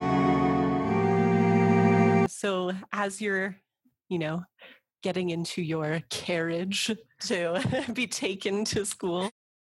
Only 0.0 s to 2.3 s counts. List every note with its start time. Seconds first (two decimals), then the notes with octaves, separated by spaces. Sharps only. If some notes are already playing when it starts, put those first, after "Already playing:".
Already playing: D#2 C#3 F#3 A3 F#4
0.84 A2 F3 A#3 G4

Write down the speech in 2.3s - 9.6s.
so as you're, you know, getting into your carriage to be taken to school,